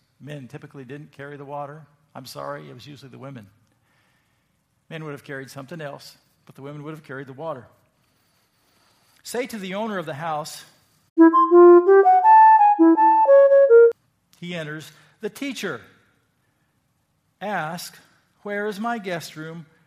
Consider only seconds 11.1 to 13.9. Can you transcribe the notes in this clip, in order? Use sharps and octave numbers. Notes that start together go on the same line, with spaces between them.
E4
C6
F4
G4
F#5
A5
G#5
E4
A5
C#5
C#5
A#4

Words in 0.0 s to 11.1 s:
men typically didn't carry the water. I'm sorry, it was usually the women. Men would have carried something else, but the women would have carried the water. Say to the owner of the house,